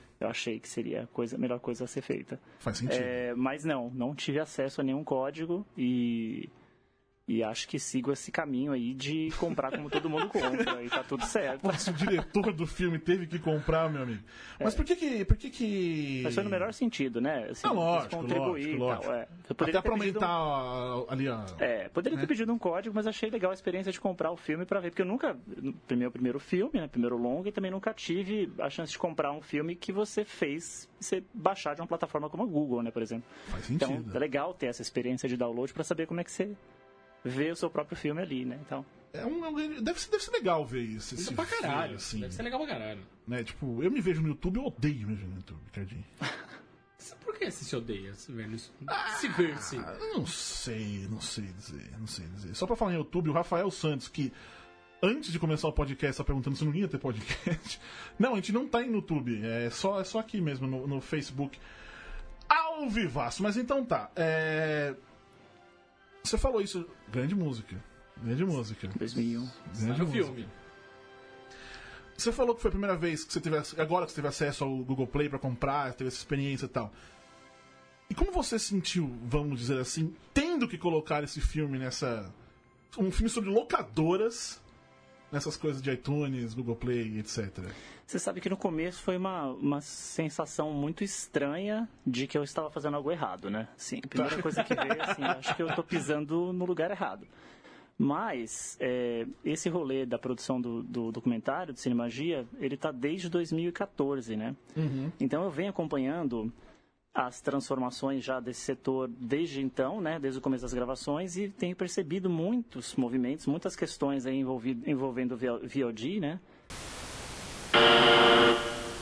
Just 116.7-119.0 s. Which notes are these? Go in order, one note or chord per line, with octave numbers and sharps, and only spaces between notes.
F4 F#4 A#4 D5